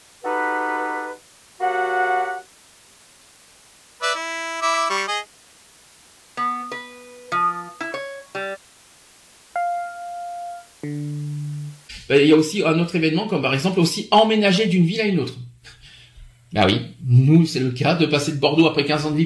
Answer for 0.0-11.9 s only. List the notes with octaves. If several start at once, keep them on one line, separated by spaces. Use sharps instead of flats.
D#4 F#4 G4 A4 B4
F#3 A#3 F#4 G4 F#5
B4 D5 E5
E4
E4 E5 D6
G3 C#6
G#4 D#5
B3
B4
F3
E4
C#5
G3
F5
D3